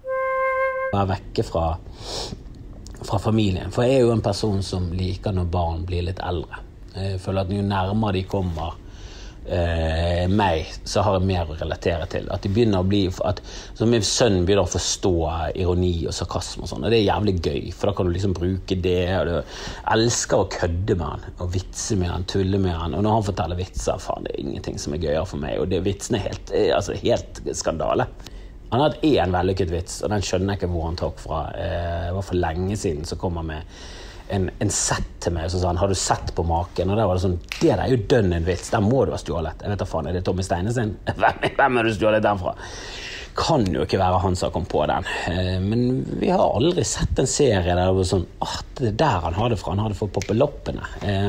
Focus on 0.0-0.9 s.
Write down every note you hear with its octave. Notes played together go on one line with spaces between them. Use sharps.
C5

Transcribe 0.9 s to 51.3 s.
være vekke fra, fra familien. For jeg er jo en person som liker når barn blir litt eldre. Jeg føler at jo nærmere de kommer eh, meg, så har jeg mer å relatere til. At de begynner å bli at, så Min sønn begynner å forstå ironi og sarkasme, og sånn, og det er jævlig gøy. For da kan du liksom bruke det. og Du elsker å kødde med han og vitse med han, tulle med han. Og når han forteller vitser, faen, det er ingenting som er gøyere for meg. Og det vitsene er helt, altså, helt skandale. Han har hatt én vellykket vits, og den skjønner jeg ikke hvor han tok fra. Eh, det var for lenge siden som kom han med en, en sett til meg så sa han, har du sett på maken. Og der var det sånn Det der er jo dønn en vits. Den må du ha stjålet. Jeg vet da faen, Er det Tommy Steine sin? Hvem, hvem har du stjålet den fra? Kan jo ikke være han som har kommet på den. Eh, men vi har aldri sett en serie der det var sånn ah, det er der han har det fra. Han har det for poppeloppene. Eh,